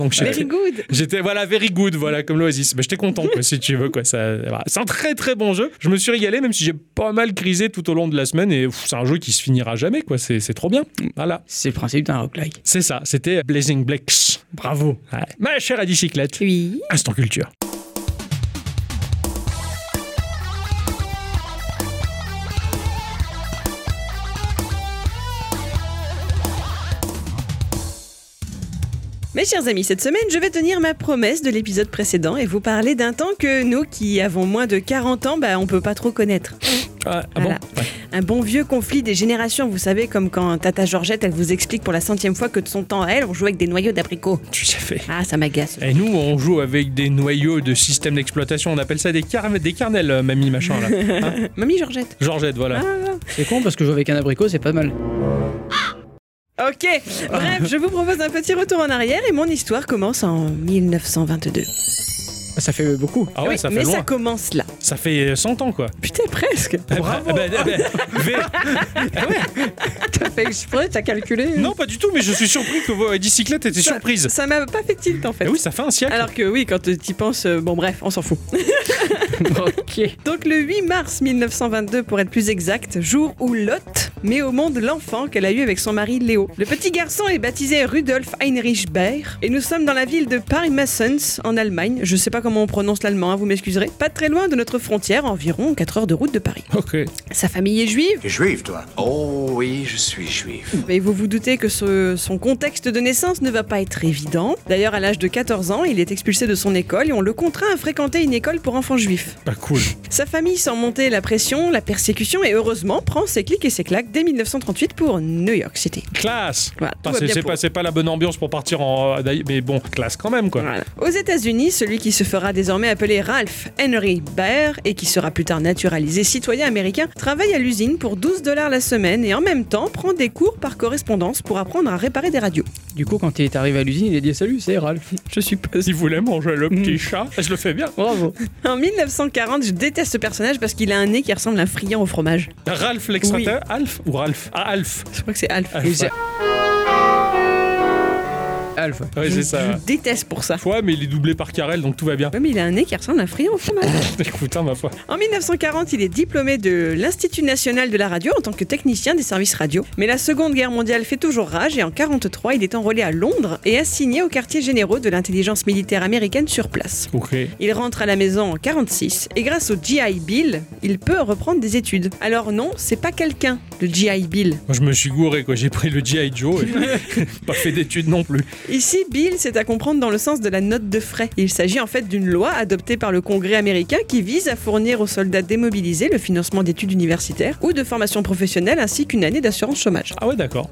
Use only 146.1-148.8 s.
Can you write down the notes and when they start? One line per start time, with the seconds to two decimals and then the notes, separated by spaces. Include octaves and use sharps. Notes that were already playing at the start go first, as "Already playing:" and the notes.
Already playing: A#4
146.38 B2 G#3 G#4
146.84 A#2 F3 G#3 G4
147.30 G#2 F3 A#3 F#4
147.76 C#3 E3 G3 A#3 F#4
148.22 G2 D3 F#3 A3 F#4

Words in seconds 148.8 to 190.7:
Alf. Ouais, je, c'est ça. je déteste pour ça. Ouais, mais il est doublé par Karel, donc tout va bien. Ouais, mais il a un nez qui ressemble à un friand au fromage. Écoute, hein, ma foi. En 1940, il est diplômé de l'Institut national de la radio en tant que technicien des services radio. Mais la Seconde Guerre mondiale fait toujours rage et en 43, il est enrôlé à Londres et assigné aux quartiers généraux de l'intelligence militaire américaine sur place. Ok. Il rentre à la maison en 46 et grâce au GI Bill, il peut reprendre des études. Alors non, c'est pas quelqu'un, le GI Bill. Moi, je me suis gouré, quoi. J'ai pris le G.I. Joe et pas fait d'études non plus. Ici, Bill, c'est à comprendre dans le sens de la note de frais. Il s'agit en fait d'une loi adoptée par le Congrès américain qui vise à fournir aux soldats démobilisés le financement d'études universitaires ou de formation professionnelle ainsi qu'une année d'assurance chômage. Ah ouais, d'accord.